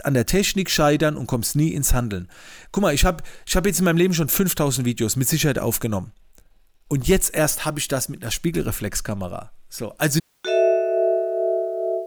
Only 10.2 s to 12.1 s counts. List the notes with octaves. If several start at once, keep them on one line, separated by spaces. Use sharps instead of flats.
F#4 A4 D#5 E5